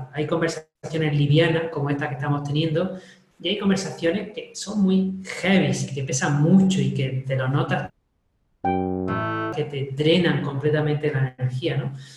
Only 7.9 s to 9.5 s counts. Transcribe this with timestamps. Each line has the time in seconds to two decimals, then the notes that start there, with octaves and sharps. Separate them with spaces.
8.65 F#2 G5
9.08 A1 A3